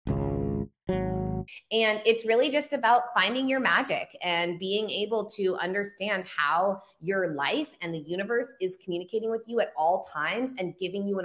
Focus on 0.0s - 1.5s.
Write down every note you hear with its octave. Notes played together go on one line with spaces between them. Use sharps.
G#1 C#2 C#3
G#1 F#3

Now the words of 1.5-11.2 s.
And it's really just about finding your magic and being able to understand how your life and the universe is communicating with you at all times and giving you an